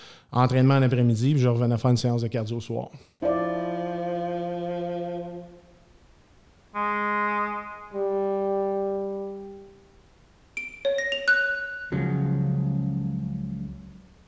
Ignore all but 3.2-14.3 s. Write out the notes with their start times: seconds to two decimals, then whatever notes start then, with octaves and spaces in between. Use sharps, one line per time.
3.22 F3 E4 D5
6.75 G#3
7.94 G3
10.57 D7
10.85 C#5
10.98 A#6
11.12 F7
11.28 F#6
11.92 C#2 C#3 F3 F#3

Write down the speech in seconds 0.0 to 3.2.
Entraînement en après-midi, puis je revenais faire une séance de cardio au soir.